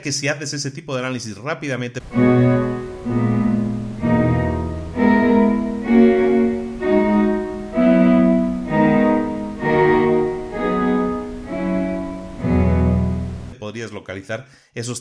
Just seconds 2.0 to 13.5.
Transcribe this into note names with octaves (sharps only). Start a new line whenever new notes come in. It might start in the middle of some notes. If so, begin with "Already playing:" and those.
B2 G#3 B3 F#4 C#5
A#2 G#3 B3
E2 B2 A#3 D#4
G#3 B3 E4 A#4
A#3 C#4 F#4
G#3 D#4 F#4
F#3 B3 E4
D#3 G#3 B3 D#4
D#3 A#3 D#4 F#4 A#4
F#3 B3 D#4 G#4
F#3 C#4 E4
E2 B2 F#3 B3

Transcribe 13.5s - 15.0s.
podrías localizar esos